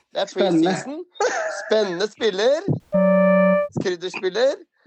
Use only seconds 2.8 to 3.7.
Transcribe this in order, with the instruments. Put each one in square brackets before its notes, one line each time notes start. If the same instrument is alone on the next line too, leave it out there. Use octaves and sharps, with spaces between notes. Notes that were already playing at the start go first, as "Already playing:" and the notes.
[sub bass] F#3 [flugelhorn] D5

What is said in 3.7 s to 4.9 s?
Krydderspiller.